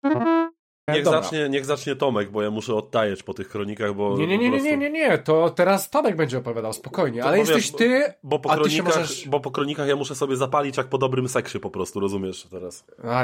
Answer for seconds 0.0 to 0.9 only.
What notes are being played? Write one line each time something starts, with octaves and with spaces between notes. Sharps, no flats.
C#4
D#4
B2
A#3
E4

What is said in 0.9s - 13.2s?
E, niech, dobra. zacznie, niech zacznie Tomek, bo ja muszę odtajeć po tych kronikach, bo Nie, nie, nie, prostu... nie, nie, nie, to teraz Tomek będzie opowiadał spokojnie, To ale powiem, jesteś ty, Bo po, a ty kronikach, możesz. bo po kronikach ja muszę sobie zapalić jak po dobrym seksie po prostu, rozumiesz teraz? A